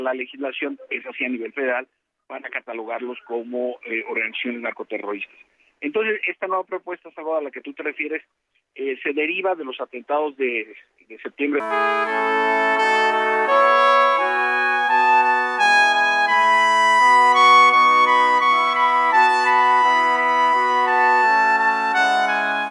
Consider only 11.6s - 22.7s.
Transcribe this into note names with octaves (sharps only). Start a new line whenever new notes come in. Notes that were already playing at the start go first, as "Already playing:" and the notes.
Already playing: A3 E4
G#4
A3 C#4 E4 A4
A3 D#4 F#4 A4
A4
B3 E4 C#5
B3 F#4 G#5
B3 F#4 A5
A5
G#3 B3 E4 G#5
G#5
A3 E4 B5
B3 F#4
C#6
B3 D#4 F#4 C#6
B5
B3 E4 C#6
B5
B3 F#4 A5
B5
B3 E4
B5
B3 F#4
A5
A3 C#4 F#4
A5
G#3 C#4 E4 F#5
G#5